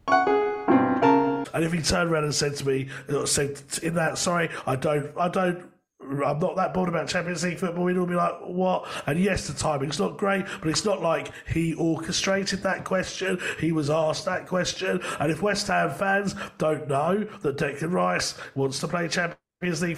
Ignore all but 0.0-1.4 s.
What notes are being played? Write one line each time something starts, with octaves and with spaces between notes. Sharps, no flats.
F#5 C#6
G#4
G2 B2 C4
C#3 A#4 A5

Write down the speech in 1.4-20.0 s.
And if he turned around and said to me, said in that, sorry, I don't, I don't I'm not that bothered about Champions League football. We'd all be like, what? And yes, the timing's not great, but it's not like he orchestrated that question. He was asked that question. And if West Ham fans don't know that Declan Rice wants to play Champions League